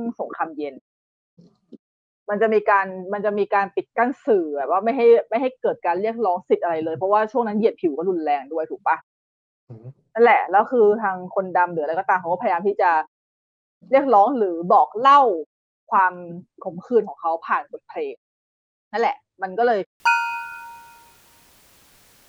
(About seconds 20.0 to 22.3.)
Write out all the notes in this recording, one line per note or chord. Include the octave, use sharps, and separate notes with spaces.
A#5 F6 F#6 D#7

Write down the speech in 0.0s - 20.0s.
สงครามเย็นมันจะมีการมันจะมีการปิดกั้นสื่อแบบว่าไม่ให้ไม่ให้เกิดการเรียกร้องสิทธิ์อะไรเลย เพราะว่าช่วงนั้นเหยียดผิวก็รุนแรงด้วยถูกปะอืมนั่นแหละ แล้วคือทางคนดำหรืออะไรก็ตามเขาก็พยายามที่จะเรียกร้องหรือบอกเล่าความขมขื่นของเขาผ่านบทเพลงนั่นแหละ มันก็เลย